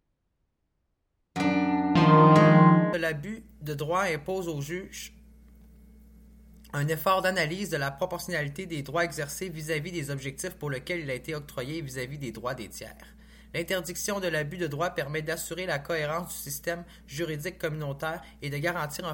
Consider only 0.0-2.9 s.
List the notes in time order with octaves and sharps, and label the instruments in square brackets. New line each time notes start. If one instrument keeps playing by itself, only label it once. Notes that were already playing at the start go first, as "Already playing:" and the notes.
[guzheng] F#2 D4
[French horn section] D#3 [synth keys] F3 C6
[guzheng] G#3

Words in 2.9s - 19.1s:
l'abus de droit impose au juge un effort d'analyse de la proportionnalité des droits exercés vis-à-vis des objectifs pour lesquels il a été octroyé vis-à-vis des droits des tiers. L'interdiction de l'abus de droit permet d'assurer la cohérence du système juridique communautaire et de garantir un